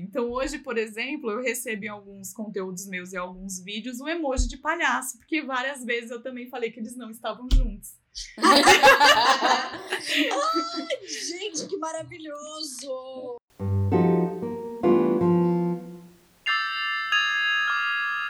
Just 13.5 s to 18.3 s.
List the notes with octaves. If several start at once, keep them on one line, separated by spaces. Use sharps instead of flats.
G2
F3 D#4 F#4 G4 A4
A#3
E3 G3 A3 B3 D4 F4
F3
D6 E6 G6 A6 C7 F7
D#6 G#6 A6 D#7 F7
D6 F6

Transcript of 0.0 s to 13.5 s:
Então hoje, por exemplo, eu recebo em alguns conteúdos meus e alguns vídeos um emoji de palhaço, porque várias vezes eu também falei que eles não estavam juntos. Ai, gente, que maravilhoso!